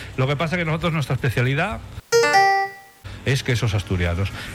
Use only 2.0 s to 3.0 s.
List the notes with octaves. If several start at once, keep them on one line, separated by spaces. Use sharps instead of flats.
A#4
D4
G4